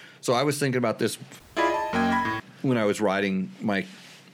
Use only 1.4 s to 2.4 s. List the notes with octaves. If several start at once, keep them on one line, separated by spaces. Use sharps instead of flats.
E4 F4 G#4 D5 D#5 B5
D#5 A5
F#2 A#3 D#5 G5 G#6
B5 G#6 A#6
A2